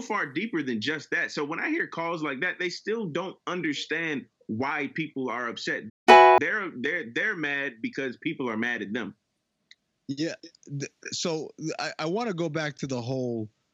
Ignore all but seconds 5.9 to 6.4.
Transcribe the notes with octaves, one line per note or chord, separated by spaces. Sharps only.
F#4 B4 E5 G#5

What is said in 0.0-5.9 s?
far deeper than just that. So when I hear calls like that, they still don't understand why people are upset.